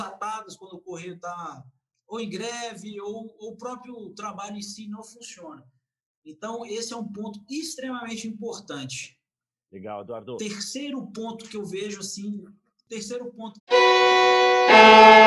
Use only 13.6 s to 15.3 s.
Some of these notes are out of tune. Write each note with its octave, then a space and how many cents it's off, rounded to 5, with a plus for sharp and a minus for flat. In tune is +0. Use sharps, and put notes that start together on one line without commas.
F#4 +0 B4 +0
A3 +0 A4 -45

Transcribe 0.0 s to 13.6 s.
atadas quando o correio está ou em greve ou, ou o próprio trabalho em si não funciona. Então, esse é um ponto extremamente importante. Legal, Eduardo. Terceiro ponto que eu vejo assim, terceiro ponto